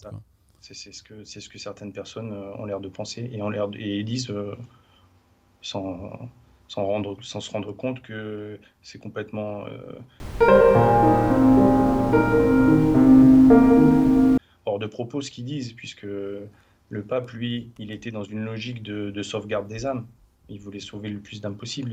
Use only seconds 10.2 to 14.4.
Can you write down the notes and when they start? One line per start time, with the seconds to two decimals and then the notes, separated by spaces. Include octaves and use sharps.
10.40 A#4
10.48 G3 C5
10.75 A#2
11.03 D#4
11.30 C4
11.57 G3
11.85 A#2
12.12 D#4 A#4
12.39 C4
12.68 D#3
12.94 C3
13.22 C3
13.50 A#3
13.77 D#3
14.05 C3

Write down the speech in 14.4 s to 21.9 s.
hors de propos ce qu'ils disent, puisque le pape, lui, il était dans une logique de, de sauvegarde des âmes. Il voulait sauver le plus d'âmes possible.